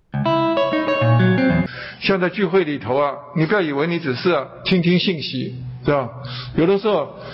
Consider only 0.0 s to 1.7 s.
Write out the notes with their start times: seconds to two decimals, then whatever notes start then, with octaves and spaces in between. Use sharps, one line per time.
0.14 C#2
0.26 E4
0.57 C#5
0.73 D#4
0.88 C#5
1.01 A#2
1.19 F#3
1.38 C4
1.50 E2